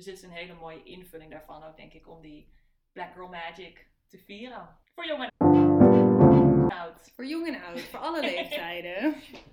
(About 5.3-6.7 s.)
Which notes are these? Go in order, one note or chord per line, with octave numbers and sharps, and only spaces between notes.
G2 D3 F3
A#2 G3 B3 D4 G4
D2 C#3 F3 A3 C4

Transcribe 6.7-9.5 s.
oud. Voor jong en oud, voor alle leeftijden.